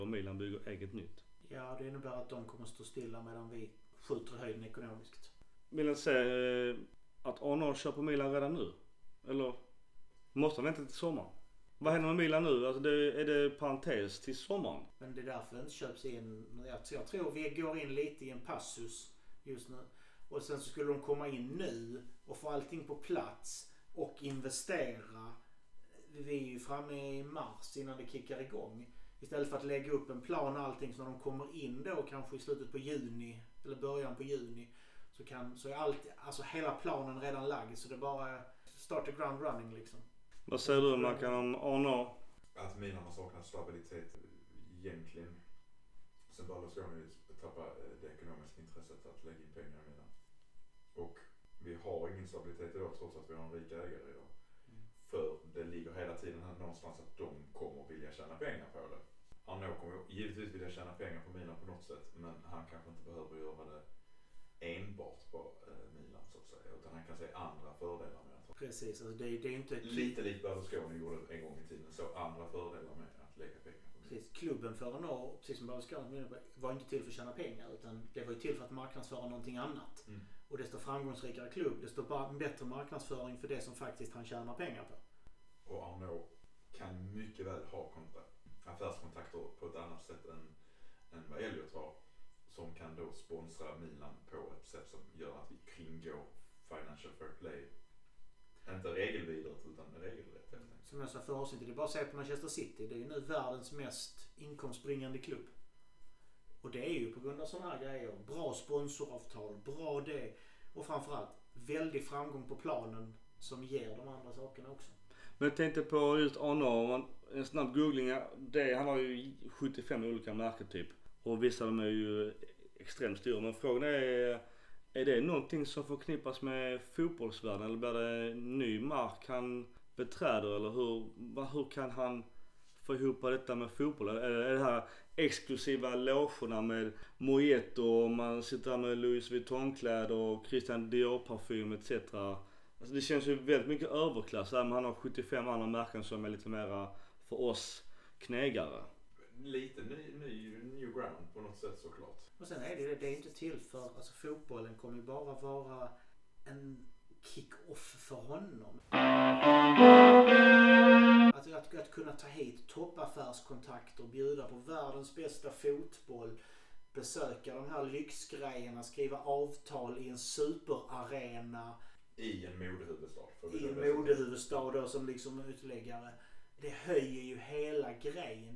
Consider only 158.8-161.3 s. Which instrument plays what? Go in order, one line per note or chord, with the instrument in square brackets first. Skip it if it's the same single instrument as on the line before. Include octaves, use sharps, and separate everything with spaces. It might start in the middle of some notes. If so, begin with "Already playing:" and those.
[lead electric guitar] C2 C3
[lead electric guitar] D3 [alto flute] D4
[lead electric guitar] G3 A3 [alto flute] B3
[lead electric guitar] A#3 [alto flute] C5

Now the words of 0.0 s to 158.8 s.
och Milan bygger eget nytt. Ja, det innebär att de kommer stå stilla medan vi skjuter höjden ekonomiskt. Vill jag säga eh, att Arnaud köper Milan redan nu? Eller måste han vänta till sommaren? Vad händer med Milan nu? Alltså det, är det parentes till sommaren? Men det är därför det inte köps in. Jag, jag tror vi går in lite i en passus just nu. Och sen så skulle de komma in nu och få allting på plats och investera. Vi är ju framme i mars innan det kickar igång. Istället för att lägga upp en plan och allting så när de kommer in då kanske i slutet på juni eller början på juni. Så, kan, så är allt, alltså hela planen redan lagd så det är bara start the ground running liksom. Vad säger du Mackan om Arnaud? Att Milan har saknat stabilitet egentligen. Sen Berlusconi tappade eh, det ekonomiska intresset att lägga in pengar i Milan. Och vi har ingen stabilitet idag trots att vi har en rik ägare idag. För det ligger hela tiden här någonstans att de kommer vilja tjäna pengar på det. Arnaud kommer givetvis vilja tjäna pengar på Milan på något sätt men han kanske inte behöver göra det enbart på eh, Milan så att säga. Utan han kan se andra fördelar med att Precis, alltså det, det är inte... Lite likt Berlusconi gjorde en gång i tiden. Så andra fördelar med att lägga pengar. Precis, klubben för en år, precis som Berlusconi var inte till för att tjäna pengar utan det var ju till för att marknadsföra någonting annat. Mm. Och desto framgångsrikare klubb, desto bara bättre marknadsföring för det som faktiskt han tjänar pengar på. Och Arnaud kan mycket väl ha kontrakt, affärskontakter på ett annat sätt än, än vad Elliot har. Som kan då sponsra Milan på ett sätt som gör att vi kringgår Financial Fair Play. Inte regelvidrigt utan regelrätt helt enkelt. Som jag sa förra avsnittet, det är bara att se på Manchester City. Det är ju nu världens mest inkomstbringande klubb. Och det är ju på grund av sådana här grejer. Bra sponsoravtal, bra det. Och framförallt väldig framgång på planen som ger de andra sakerna också. Men jag tänkte på just Arnaud. En snabb googling. Det, han har ju 75 olika märken typ. Och vissa av dem är ju extremt stora. Men frågan är, är det någonting som förknippas med fotbollsvärlden? Eller blir det ny mark han beträder? Eller hur, vad- hur kan han få ihop detta med fotboll? Är det, är det här exklusiva logerna med Mojito och man sitter där med Louis Vuitton-kläder och Christian Dior-parfym etc. Alltså det känns ju väldigt mycket överklass. Även om han har 75 andra märken som är lite mera för oss knegare. Lite ny, ny, new ground på något sätt såklart. Och sen är det det, det är inte till för, alltså fotbollen kommer ju bara vara en kick-off för honom.